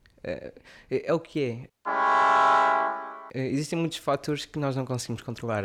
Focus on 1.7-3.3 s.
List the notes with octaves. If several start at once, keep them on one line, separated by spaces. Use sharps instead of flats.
G#3 A3 C#4 E4 G4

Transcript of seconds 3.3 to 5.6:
Eh, existem muitos fatores que nós não conseguimos controlar.